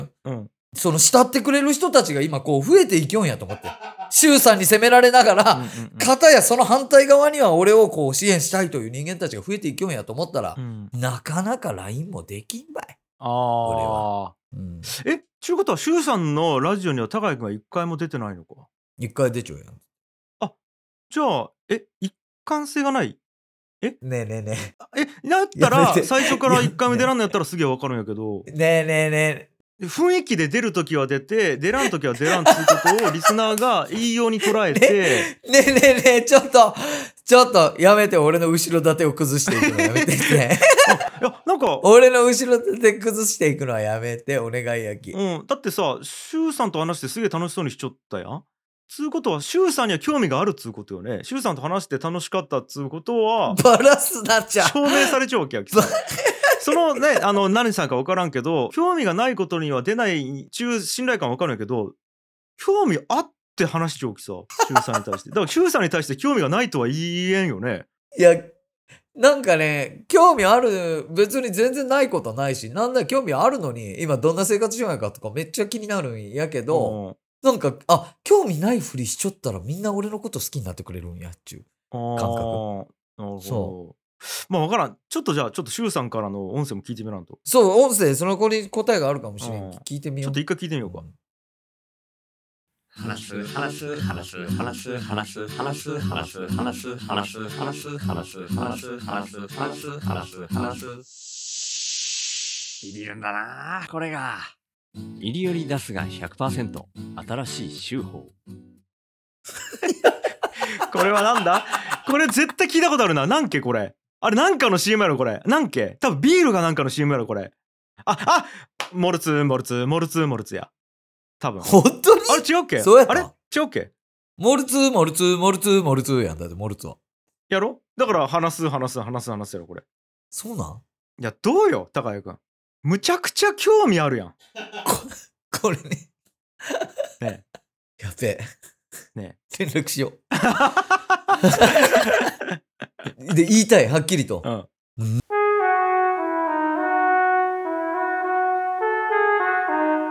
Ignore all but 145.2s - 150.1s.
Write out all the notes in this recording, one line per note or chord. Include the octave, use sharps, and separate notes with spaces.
G#4
F#4
E4
D#4
F#4
E4
F#4
F#4
A4
G#4
F#4
D#4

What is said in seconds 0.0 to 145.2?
んうん。その慕ってくれる人たちが今こう増えていきよんやと思って。周さんに責められながら、うんうん片やその反対側には俺をこう支援したいという人間たちが増えていきよんやと思ったらう、ん。なかなか LINE もできんばい。ああうん。えちゅうことは周さんのラジオには高井君は一回も出てないのか？一回出ちゃうやん。じゃあえ一貫性がない？ねえねえねえ。だったら最初から1回目出らんのやったらすげえわかるんやけど。え。ねえねえ。ね雰囲気で出るときは出て出らんときは出らんっていうことを リスナーが言いように捉えてえ。ねえねえねえ、ちょっと、ちょっとやめて俺の後ろ盾を崩していくのやめてね。いやなんか、俺の後ろ盾崩していくのはやめて、お願いやき。うん、だってさ周さんと話してすげえ楽しそうにしちょったやんつうことは周さんには興味があるっつうことよね周さんと話して楽しかったっつうことはバラすなっちゃう。証明されちゃうわけやきさそのねあの何さんか分からんけど興味がないことには出ない中信頼感分かるんやけど興味あって話しちゃうきさ周さんに対して。だから周さんに対して興味がないとは言えんよね。いや、なんかね、興味ある、別に全然ないことないし、なんだ興味あるのに、今どんな生活しようやかとかめっちゃ気になるんやけど、なんか、あ、興味ないふりしちょったらみんな俺のこと好きになってくれるんやっちゅう。うん、感覚。なるほど。そまあ分からんちょっとじゃあちょっと周さんからの音声も聞いてみらんとそう、音声、その子に答えがあるかもしれん。うん聞いてみよう。ちょっと一回聞いてみようか、話す話す話す話す話す話す話す話す話す話す話す話す話す話す話す話すいりるんだなこれが 入りより出すが100% 新しい手法これはなんだこれ絶対聞いたことあるな。なんけこれ。あれなんかの CM やろこれ。なんけ？多分ビールがなんかの CM やろこれ。あ、あモルツモルツモルツモルツや。多分。本当に？あれ違うっけ？そうやあれ？違うっけ？モルツー、モルツー、モルツー、モルツーやんだって、モルツは。やろ？だから話す話す話す話すやろこれ。そうなん？いや、どうよ高谷くん。むちゃくちゃ興味あるやん。これね。ねやべえ。ね 連絡しよう。で、言いたい、はっきりと。うん。